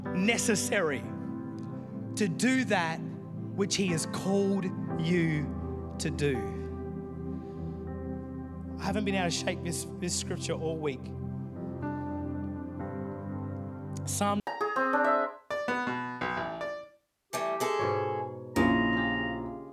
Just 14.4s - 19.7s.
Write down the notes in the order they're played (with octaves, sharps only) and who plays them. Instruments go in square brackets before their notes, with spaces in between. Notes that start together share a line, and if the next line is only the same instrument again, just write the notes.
[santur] A#5
G#4
C4
D4
E5
[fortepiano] D5
B3
B2
B1
A1
D5
[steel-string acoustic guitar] E3 G3 A3 [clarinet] G4
[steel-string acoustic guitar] G#3 G#4 A4
[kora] G#2 B2 C#5
[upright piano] A#1 E4 [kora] C#3 [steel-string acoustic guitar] G#3 [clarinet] A#5
[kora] F4 G4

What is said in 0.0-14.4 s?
necessary to do that which He has called you to do. I haven't been able to shake this, this scripture all week. Psalm